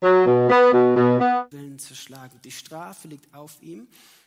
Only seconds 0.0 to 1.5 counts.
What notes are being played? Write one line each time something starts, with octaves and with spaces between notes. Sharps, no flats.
F#3
B2
B3
B2
B2
B3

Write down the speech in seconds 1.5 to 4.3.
willen zerschlagen. Die Strafe liegt auf ihm,